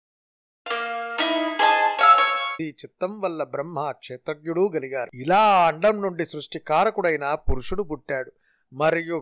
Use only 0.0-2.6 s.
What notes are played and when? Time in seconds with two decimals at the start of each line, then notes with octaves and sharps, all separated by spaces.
0.66 A#3 F5
1.18 D#4 E4
1.59 G#4 C5 D#5 A5
1.99 C#5 F5 E6
2.18 C#5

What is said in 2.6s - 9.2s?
చిత్తం వల్ల బ్రహ్మ క్షేత్రజ్ఞుడు గలిగారు. ఇలా అండం నుండి సృష్టికారకుడైన పురుషుడు పుట్టాడు. మరియు